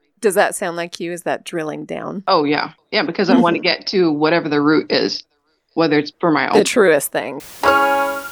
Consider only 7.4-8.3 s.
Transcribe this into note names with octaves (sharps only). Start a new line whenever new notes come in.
G#3 C#4 E4 C#5 G#5 B5 C#6 F6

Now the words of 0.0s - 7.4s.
Does that sound like you? Is that drilling down? Oh, yeah. Yeah, because I want to get to whatever the root is, whether it's for my own The truest thing.